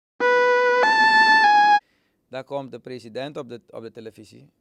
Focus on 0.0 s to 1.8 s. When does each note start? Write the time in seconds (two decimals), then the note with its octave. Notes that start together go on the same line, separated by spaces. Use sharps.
0.21 B4
0.83 A5
1.44 G#5